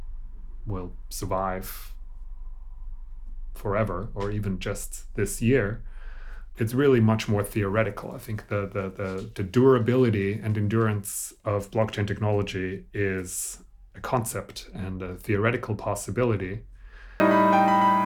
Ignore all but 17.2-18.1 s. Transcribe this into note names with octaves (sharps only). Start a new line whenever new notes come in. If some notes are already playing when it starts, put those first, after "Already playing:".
Already playing: A2 G3 D#4 D#5
B5
G5
B5
B5